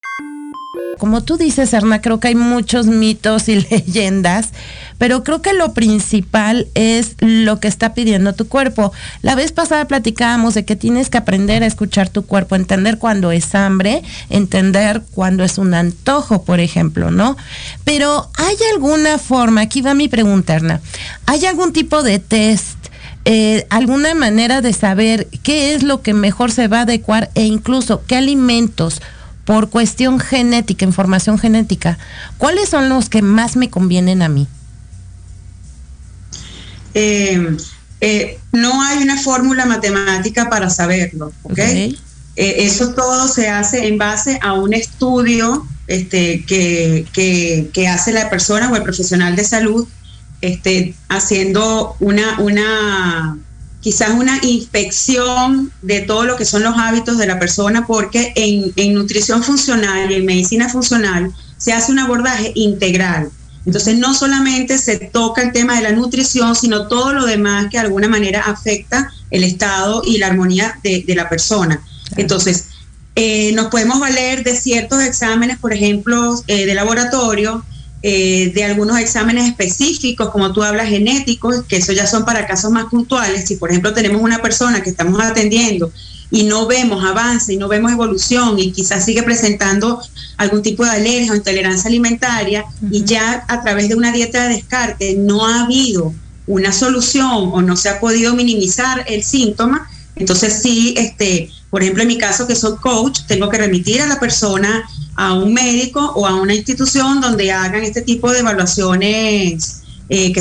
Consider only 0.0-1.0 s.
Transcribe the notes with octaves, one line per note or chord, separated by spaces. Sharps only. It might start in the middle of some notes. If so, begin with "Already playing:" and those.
C#6 G6 C7
D4
C6
F4 B4 C#5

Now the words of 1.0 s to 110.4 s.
Como tú dices, Erna, creo que hay muchos mitos y leyendas, pero creo que lo principal es lo que está pidiendo tu cuerpo. La vez pasada platicábamos de que tienes que aprender a escuchar tu cuerpo, entender cuando es hambre, entender cuando es un antojo, por ejemplo, ¿no? Pero ¿hay alguna forma, aquí va mi pregunta, Erna, ¿hay algún tipo de test eh, alguna manera de saber qué es lo que mejor se va a adecuar e incluso qué alimentos por cuestión genética, información genética, cuáles son los que más me convienen a mí? Eh, eh, no hay una fórmula matemática para saberlo, ¿ok? eso todo se hace en base a un estudio este, que, que hace la persona o el profesional de salud este, haciendo una, una, quizás una inspección de todo lo que son los hábitos de la persona, porque en, en nutrición funcional y en medicina funcional se hace un abordaje integral. Entonces no solamente se toca el tema de la nutrición, sino todo lo demás que de alguna manera afecta el estado y la armonía de, la persona. Entonces, eh, nos podemos valer de ciertos exámenes, por ejemplo, eh, de laboratorio, eh, de algunos exámenes específicos, como tú hablas, genéticos, que eso ya son para casos más puntuales. Si, por ejemplo, tenemos una persona que estamos atendiendo y no vemos avance y no vemos evolución y quizás sigue presentando algún tipo de alergia o intolerancia alimentaria y ya a través de una dieta de descarte no ha habido una solución o no se ha podido minimizar el síntoma, entonces sí, este, por ejemplo, en mi caso que soy coach, tengo que remitir a la persona a un médico o a una institución donde hagan este tipo de evaluaciones eh, que